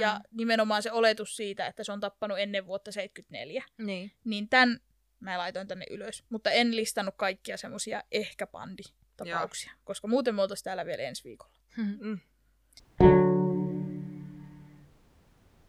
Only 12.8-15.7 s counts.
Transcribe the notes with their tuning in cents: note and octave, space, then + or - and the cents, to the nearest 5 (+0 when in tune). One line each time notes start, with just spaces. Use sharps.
D3 +0 F#3 -15